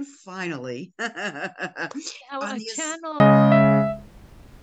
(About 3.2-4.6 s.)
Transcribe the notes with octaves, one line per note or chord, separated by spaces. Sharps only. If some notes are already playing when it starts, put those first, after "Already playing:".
Already playing: C#3 G#3 D#5
E5